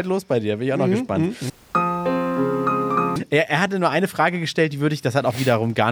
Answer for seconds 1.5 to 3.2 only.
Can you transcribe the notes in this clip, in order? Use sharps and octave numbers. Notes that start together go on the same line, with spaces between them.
F3 D#6
C4
C#3
G#3 D#6
D6
F3 D#6